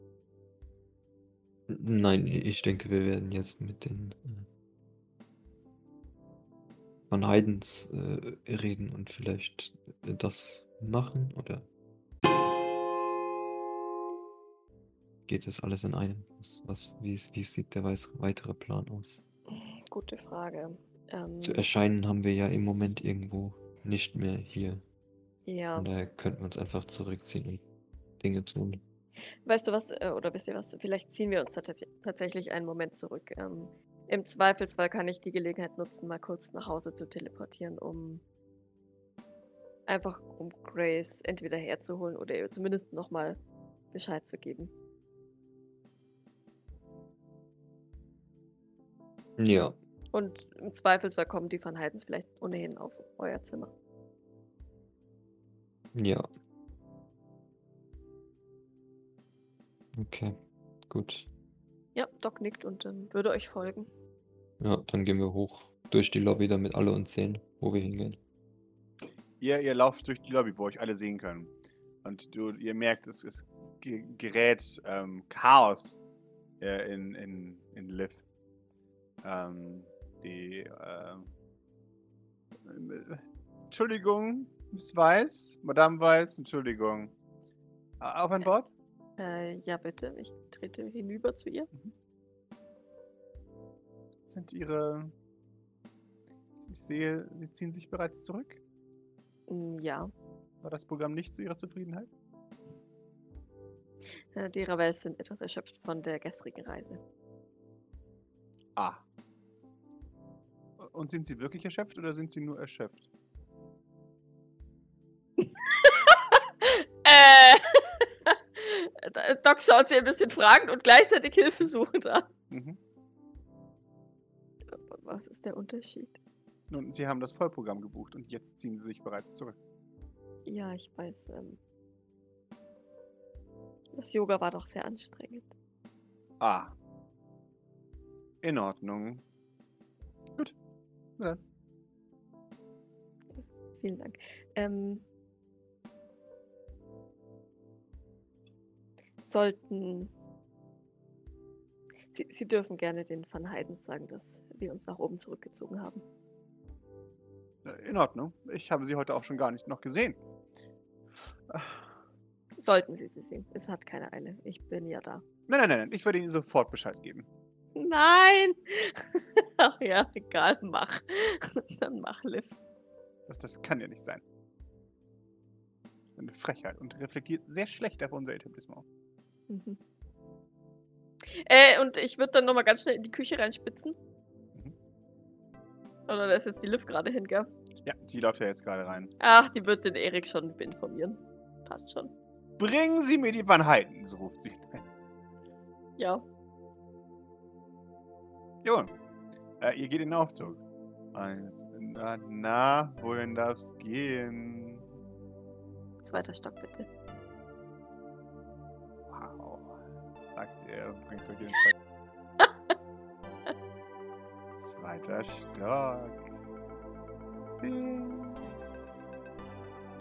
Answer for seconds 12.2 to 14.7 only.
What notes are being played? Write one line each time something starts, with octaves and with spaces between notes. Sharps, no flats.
F4 G#4 C5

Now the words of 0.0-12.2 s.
Nein, ich denke, wir werden jetzt mit den äh, Van Heidens äh, reden und vielleicht das machen oder